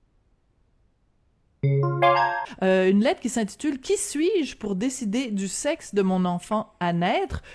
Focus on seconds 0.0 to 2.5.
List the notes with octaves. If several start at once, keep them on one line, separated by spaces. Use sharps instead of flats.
C#3
F4
C#5 F5 G#5 C6 D6
A5 A#5 G6 G#6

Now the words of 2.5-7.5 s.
euh, une lettre qui s'intitule Qui suis-je pour décider du sexe de mon enfant à naître?